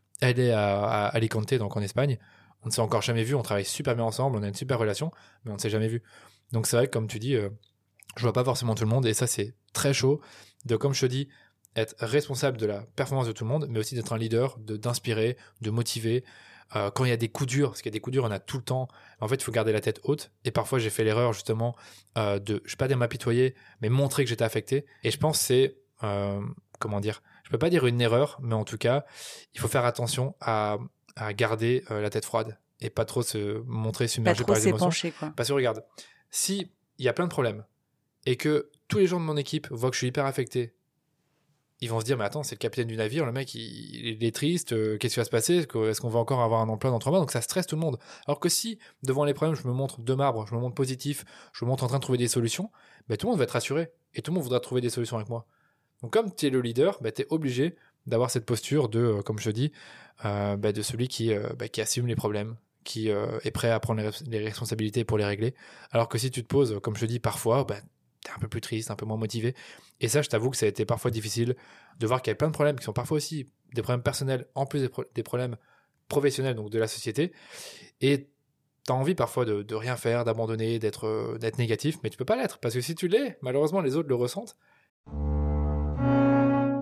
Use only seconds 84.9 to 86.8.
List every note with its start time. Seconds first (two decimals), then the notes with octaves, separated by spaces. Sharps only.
85.10 D2
85.98 B2 C#4